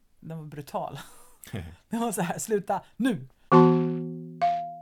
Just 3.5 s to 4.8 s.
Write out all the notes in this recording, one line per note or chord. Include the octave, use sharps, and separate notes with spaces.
E3 B3 F#4 A5 C6
F5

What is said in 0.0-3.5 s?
den var brutal. det var så här, sluta nu!